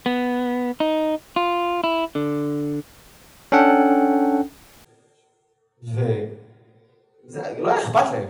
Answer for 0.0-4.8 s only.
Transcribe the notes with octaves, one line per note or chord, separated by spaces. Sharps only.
B3
D#4
F4
E4
D3
C#4 D4 A4 F#5 G5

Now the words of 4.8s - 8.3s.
וזה לא היה אכפת להם.